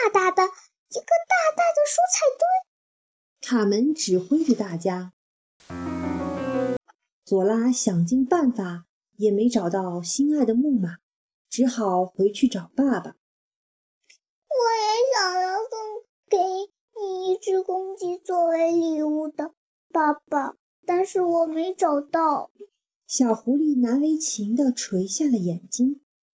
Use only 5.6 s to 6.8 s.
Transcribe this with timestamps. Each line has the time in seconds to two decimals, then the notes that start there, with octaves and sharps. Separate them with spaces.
5.70 F2
5.86 F2 D#4
6.03 F#3 D4
6.19 F#3 C#4
6.37 B2 C4
6.53 F#3 B3